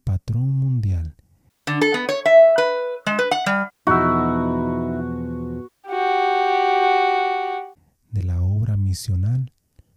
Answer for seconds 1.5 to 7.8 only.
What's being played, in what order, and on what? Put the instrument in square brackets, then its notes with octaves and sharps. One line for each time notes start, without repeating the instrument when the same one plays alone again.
[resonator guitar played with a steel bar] D3
A4
B3
C#5
E5
B4
G#3
B4
F#5
G3
[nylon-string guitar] E2 B2 F3 [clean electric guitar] D#4 E4 [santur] F#4
[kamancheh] F#4 G4